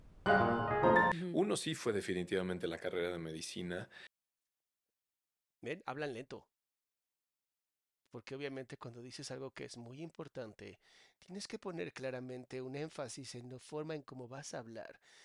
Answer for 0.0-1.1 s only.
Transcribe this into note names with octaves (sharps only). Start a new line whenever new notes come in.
G3 G#3 F5 F#6
A#2
G#4 D#5
F3 A3 C5 A#5
A6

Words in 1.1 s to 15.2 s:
Uno sí fue definitivamente la carrera de medicina. Hablan lento. Porque obviamente cuando dices algo que es muy importante, tienes que poner claramente un énfasis en la forma en cómo vas a hablar.